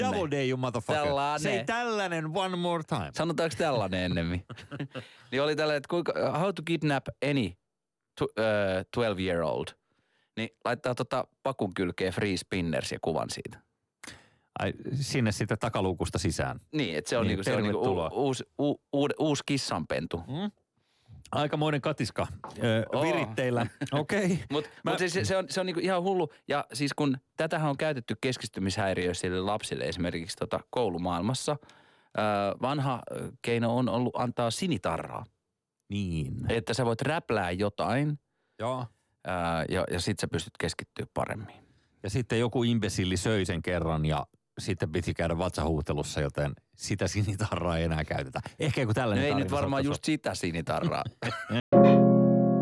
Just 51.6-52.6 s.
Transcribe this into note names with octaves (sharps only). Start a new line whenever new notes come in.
C3 F3 G#3 C#5 F5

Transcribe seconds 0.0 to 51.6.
double day, you motherfucker. Tällainen. Say tällainen one more time. Sanotaanko tällainen ennemmin? niin oli tällainen, että kuinka, how to kidnap any tu, uh, 12 year old. Niin laittaa tota pakun kylkeen free spinners ja kuvan siitä. Ai, sinne sitten takaluukusta sisään. Niin, että se on, Niin, niinku, se on niinku u, uusi, u, u, uusi kissanpentu. Mm. Aikamoinen katiska ö, Oo. viritteillä. Okei. Okay. Mutta Mä- mut siis se, se on, se on niinku ihan hullu. Ja siis kun tätähän on käytetty keskittymishäiriöisille lapsille esimerkiksi tota koulumaailmassa, öö, vanha keino on ollut antaa sinitarraa. Niin. Että sä voit räplää jotain Joo. öö, ja, ja sit sä pystyt keskittyä paremmin. Ja sitten joku imbesilli söi sen kerran ja sitten piti käydä vatsahuutelussa, joten sitä sinitarraa ei enää käytetä. Ehkä joku No tällainen ei tarina nyt varmaan just sitä sinitarraa.